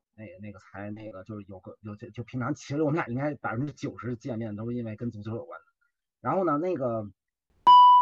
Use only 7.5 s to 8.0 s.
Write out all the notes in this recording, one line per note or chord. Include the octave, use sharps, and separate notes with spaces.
B5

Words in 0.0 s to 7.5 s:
那那个才那个就是有个有就就平常其实我们俩应该百分之九十见面都是因为跟足球有关的。然后呢，那个